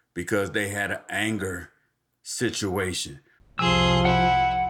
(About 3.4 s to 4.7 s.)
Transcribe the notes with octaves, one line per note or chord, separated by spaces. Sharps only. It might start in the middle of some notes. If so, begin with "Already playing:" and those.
C2 F2 C3 F3 G#4 C6 E6
E4 F#5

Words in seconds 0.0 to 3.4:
because they had an anger situation.